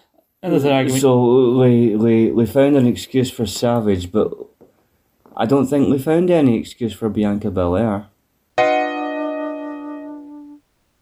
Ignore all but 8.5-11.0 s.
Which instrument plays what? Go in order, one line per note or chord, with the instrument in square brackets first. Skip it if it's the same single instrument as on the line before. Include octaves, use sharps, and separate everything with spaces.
[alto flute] D4 [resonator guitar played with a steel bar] F4 B4 F#5 [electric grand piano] D#5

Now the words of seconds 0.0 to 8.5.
And there's an argument. So we, we, we found an excuse for Savage, but I don't think we found any excuse for Bianca Belair